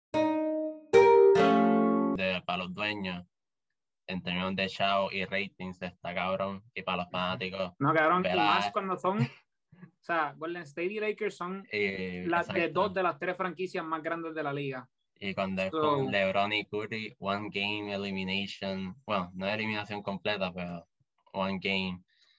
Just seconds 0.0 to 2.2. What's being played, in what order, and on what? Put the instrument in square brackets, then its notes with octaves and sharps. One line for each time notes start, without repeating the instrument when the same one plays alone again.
[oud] D#4
G4 A#4
F3 A3 C#4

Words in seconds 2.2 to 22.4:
de para los dueños, en términos de show y ratings está cabrón, y para los fanáticos, No, cabrón, y más cuando son. O sea, Golden State y Lakers son y, las de dos de las tres franquicias más grandes de la liga. y cuando es So- con LeBron y Curry, one game elimination, bueno, no eliminación completa, pero one game,